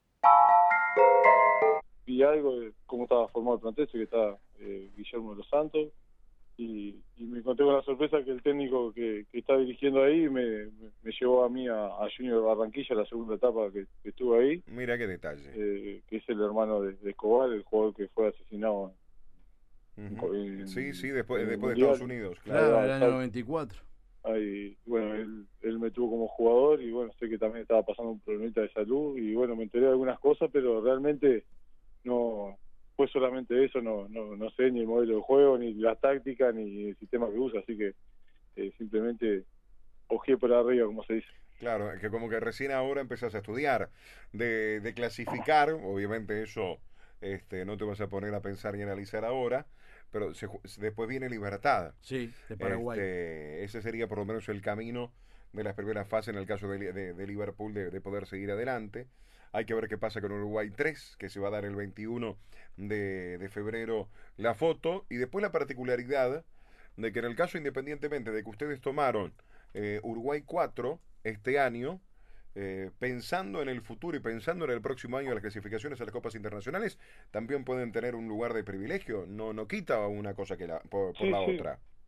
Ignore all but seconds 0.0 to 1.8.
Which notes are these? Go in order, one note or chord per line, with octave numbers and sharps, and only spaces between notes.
F5 G#5 A5 B5 C#6 E6
F5 A5
F6 A#6 C7
G#4 B4 C5 F5 A#5
D#5 E5 A#5 C6 B6 C7
A4 G5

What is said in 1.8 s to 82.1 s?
vi algo de cómo estaba formado el plantel, que está eh, Guillermo de los Santos, y, me encontré con la sorpresa que el técnico que, está dirigiendo ahí me, me, llevó a mí a, Junior Barranquilla, la segunda etapa que, estuvo ahí. Mira qué detalle. Eh, que es el hermano de, Escobar, el jugador que fue asesinado. sí, sí, después, después de Estados Unidos. Claro, en el año 94. Ahí, bueno, él, él me tuvo como jugador y bueno, sé que también estaba pasando un problemita de salud y bueno, me enteré de algunas cosas, pero realmente no fue solamente eso, no, no, no sé ni el modelo de juego, ni la táctica, ni el sistema que usa, así que eh, simplemente ojé por arriba, como se dice. Claro, que como que recién ahora empezás a estudiar, de, de clasificar, obviamente eso este, no te vas a poner a pensar y analizar ahora, pero después viene Libertad. Sí, de Paraguay. Este, ese sería por lo menos el camino de las primeras fases en el caso de, de, Liverpool de, poder seguir adelante. Hay que ver qué pasa con Uruguay 3, que se va a dar el 21 de, febrero la foto. Y después la particularidad de que en el caso, independientemente de que ustedes tomaron eh, Uruguay 4 este año, eh, pensando en el futuro y pensando en el próximo año de las clasificaciones a las copas internacionales, también pueden tener un lugar de privilegio. No, no quita una cosa que la, por, la otra.